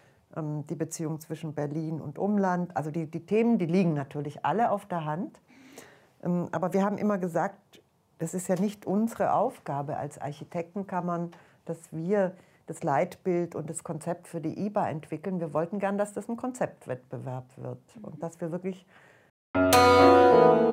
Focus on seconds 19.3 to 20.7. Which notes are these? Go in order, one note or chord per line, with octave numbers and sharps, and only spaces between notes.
F#2
B3
C#4 F4 F#4
E3 A3 A#3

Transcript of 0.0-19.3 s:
ähm, die Beziehung zwischen Berlin und Umland. Also die, die Themen, die liegen natürlich alle auf der Hand. Ähm, aber wir haben immer gesagt, das ist ja nicht unsere Aufgabe als Architektenkammern, dass wir das Leitbild und das Konzept für die IBA entwickeln. Wir wollten gern, dass das ein Konzeptwettbewerb wird und dass wir wirklich